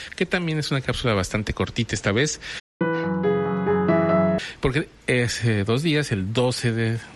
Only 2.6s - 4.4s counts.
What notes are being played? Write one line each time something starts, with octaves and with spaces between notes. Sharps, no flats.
E3 B4
F#2
C#3 G#4
F#2
F#2 G#4
E3 E5
F#2 E5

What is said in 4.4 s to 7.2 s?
porque hace dos días, el 12 de